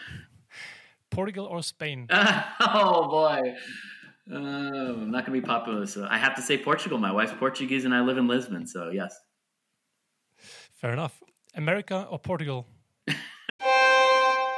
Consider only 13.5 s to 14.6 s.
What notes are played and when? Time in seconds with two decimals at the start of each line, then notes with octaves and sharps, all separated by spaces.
13.63 C5 G5